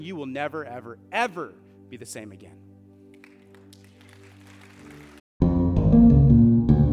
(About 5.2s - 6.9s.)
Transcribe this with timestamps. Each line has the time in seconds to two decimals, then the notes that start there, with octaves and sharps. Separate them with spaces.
5.42 F2
5.76 G#1
5.92 A#3
6.10 C#2
6.30 A#2
6.69 D2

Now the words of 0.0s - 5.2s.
you will never, ever, ever be the same again.